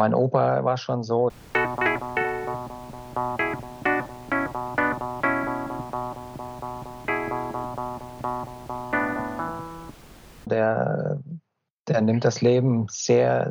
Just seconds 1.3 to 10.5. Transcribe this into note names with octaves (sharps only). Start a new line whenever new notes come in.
B2 F#4 A4
B2 F#4
E4 G#4
B2
F#4 A4
B2
B2
B2
B2
B2
B2 E4 G#4
B2
B2 D4 F#4
B2
B2 C#4 E4
B2
B2 B3 D4
B2
B2 C#4 E4
B2
B2
B2
B2
B2
B2
B2
B2 E4 G#4
B2
B2
B2
B2
B2
B2
B2
A2 B3 D4
A2
E3